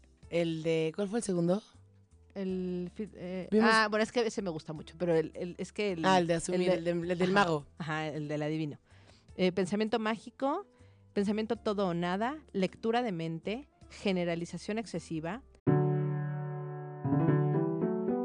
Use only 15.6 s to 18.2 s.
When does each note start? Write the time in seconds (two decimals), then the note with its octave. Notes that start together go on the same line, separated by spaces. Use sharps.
15.67 D3 F#3
17.04 C#3
17.12 D3
17.19 E3
17.27 D3 F#3
17.54 E3 G3
17.81 F#3 A3
18.07 G3 B3